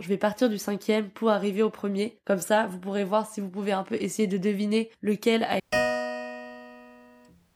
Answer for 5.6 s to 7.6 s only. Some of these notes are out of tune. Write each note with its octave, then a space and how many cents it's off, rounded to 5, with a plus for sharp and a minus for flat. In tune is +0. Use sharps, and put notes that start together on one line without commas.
B3 -20 D#5 +0